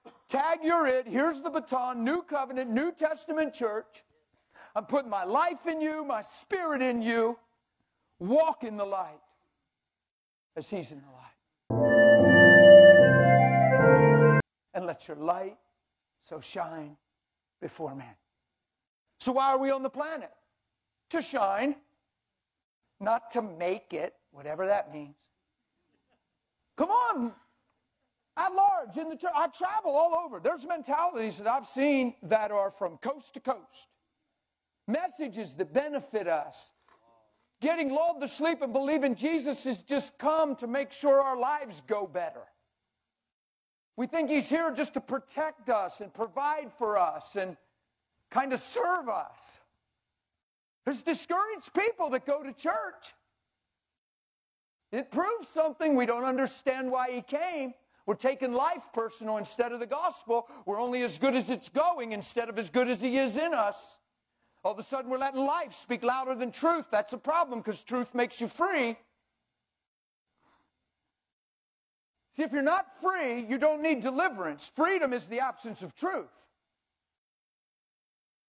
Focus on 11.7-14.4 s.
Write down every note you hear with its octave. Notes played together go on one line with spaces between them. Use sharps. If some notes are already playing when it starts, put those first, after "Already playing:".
Already playing: A#2 A3 C4 E4
D5
G2 F3 C4 E4 D5
C3 G3 A#3 E4 C5
F5
G5
F5
E5
C5
D3 A3 C4 E4 A#4
C5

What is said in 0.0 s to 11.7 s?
Tag, you're it. Here's the baton. New covenant, New Testament church. I'm putting my life in you, my spirit in you. Walk in the light as He's in the light.